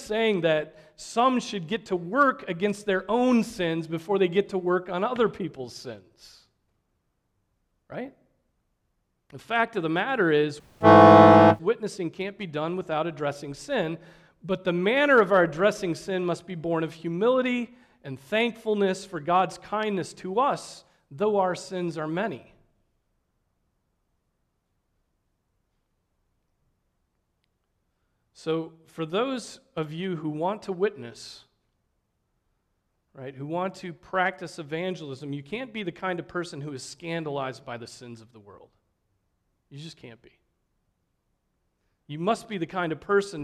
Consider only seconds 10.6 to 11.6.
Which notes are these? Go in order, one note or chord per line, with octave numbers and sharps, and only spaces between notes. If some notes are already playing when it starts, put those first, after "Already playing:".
G#2 E3 A3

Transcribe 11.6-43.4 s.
witnessing can't be done without addressing sin, but the manner of our addressing sin must be born of humility and thankfulness for God's kindness to us, though our sins are many. So, for those of you who want to witness, right, who want to practice evangelism, you can't be the kind of person who is scandalized by the sins of the world. You just can't be. You must be the kind of person